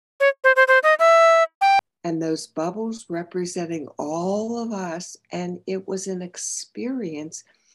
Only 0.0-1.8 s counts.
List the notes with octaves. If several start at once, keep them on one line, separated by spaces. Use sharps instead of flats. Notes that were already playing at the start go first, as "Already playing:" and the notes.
C#5
C5
C5
C5
D#5
E5
G5